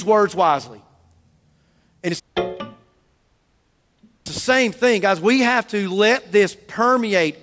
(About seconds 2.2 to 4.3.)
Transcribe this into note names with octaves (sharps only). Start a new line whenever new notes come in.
F3 F#3 F4 A4 D#5 F5
D4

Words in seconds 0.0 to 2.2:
words wisely. And it's